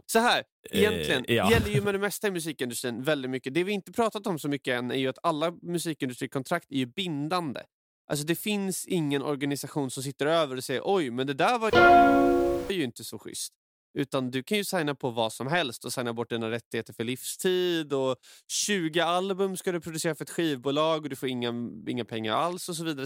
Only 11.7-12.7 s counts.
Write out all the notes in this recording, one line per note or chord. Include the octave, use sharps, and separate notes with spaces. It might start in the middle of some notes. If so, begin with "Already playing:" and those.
C#4 F4 B4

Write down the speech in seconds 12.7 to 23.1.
ju inte så schysst. Utan du kan ju signa på vad som helst och signa bort dina rättigheter för livstid och 20 album ska du producera för ett skivbolag och du får inga, inga pengar alls och så vidare.